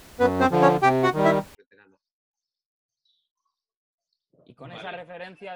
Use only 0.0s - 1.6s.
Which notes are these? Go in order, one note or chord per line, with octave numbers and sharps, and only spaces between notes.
F#2 B3 B4
C4 C5
D3 F3
C#4 C#5
C3 G4 G5
F#4 F#5
D#3 G3
E4 E5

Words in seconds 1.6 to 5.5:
veterana. Y con esa referencia